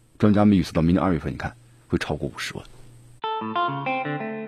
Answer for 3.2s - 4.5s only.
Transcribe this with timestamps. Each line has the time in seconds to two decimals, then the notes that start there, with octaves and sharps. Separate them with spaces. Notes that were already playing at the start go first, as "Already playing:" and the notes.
3.24 A4
3.41 A2
3.56 F4
3.68 C#3
3.86 C4
4.05 D3
4.20 A3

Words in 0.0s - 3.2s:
专家们预测到明年二月份，你看会超过五十万。